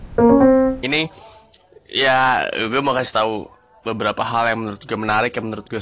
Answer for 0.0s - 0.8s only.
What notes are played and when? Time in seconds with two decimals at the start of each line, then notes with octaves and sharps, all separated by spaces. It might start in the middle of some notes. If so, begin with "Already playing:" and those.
0.18 A#3
0.29 C#4
0.40 C4